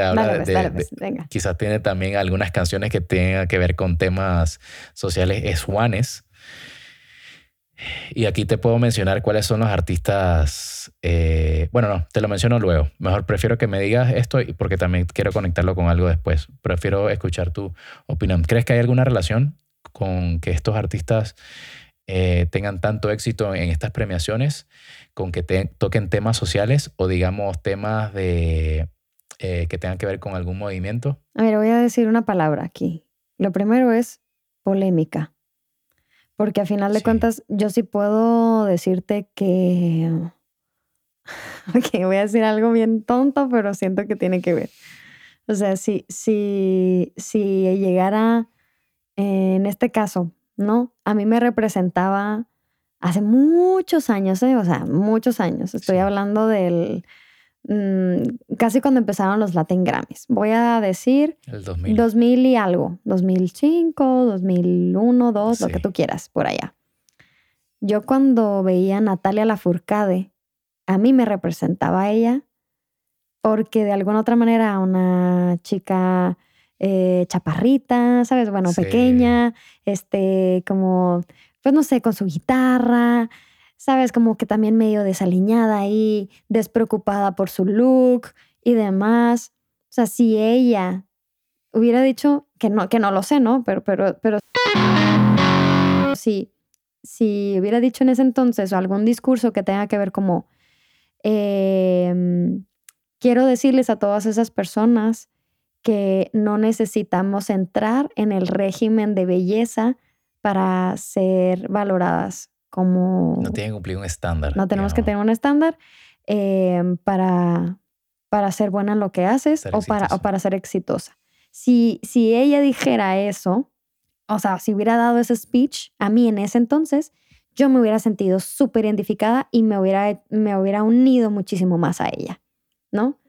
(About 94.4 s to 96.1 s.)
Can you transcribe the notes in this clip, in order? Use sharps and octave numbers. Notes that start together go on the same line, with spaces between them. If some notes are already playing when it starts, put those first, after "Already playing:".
B4
G#4
B2 G#3 F#4
D#4
F#2 C#3 F#3 C#4